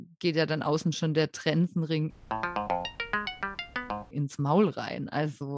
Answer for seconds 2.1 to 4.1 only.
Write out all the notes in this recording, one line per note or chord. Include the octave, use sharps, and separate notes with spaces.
A2
F3
G#2
F2
A#5
A#4
G#3
F#5
G3
F5
B3
G#2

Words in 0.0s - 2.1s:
geht ja dann außen schon der Trensenring